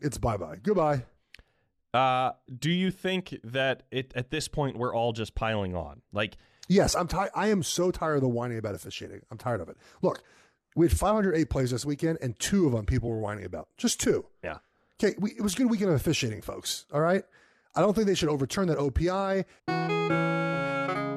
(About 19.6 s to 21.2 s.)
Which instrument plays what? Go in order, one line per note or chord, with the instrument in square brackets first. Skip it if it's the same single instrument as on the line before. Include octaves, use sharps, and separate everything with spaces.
[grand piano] E3 [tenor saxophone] F#4
[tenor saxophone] G#4
[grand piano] E3 [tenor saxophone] C#4
[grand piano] C#3
[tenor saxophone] F#3
[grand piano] C#3 [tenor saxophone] G#3